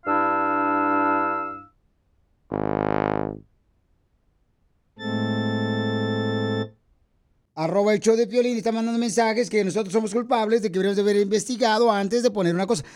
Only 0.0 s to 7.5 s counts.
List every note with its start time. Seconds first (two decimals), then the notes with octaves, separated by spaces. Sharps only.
0.06 G2 D4 E4 F5 E6
2.51 G#1
4.99 A2 G#3 A3 C4 A4 A6